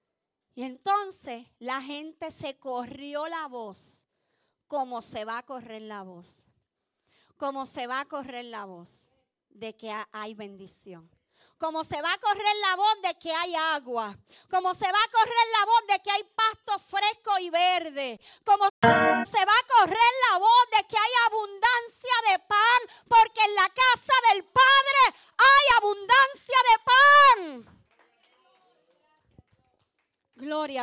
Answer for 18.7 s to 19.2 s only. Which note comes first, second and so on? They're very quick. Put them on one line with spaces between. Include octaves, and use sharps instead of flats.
A#3 D#4 F#4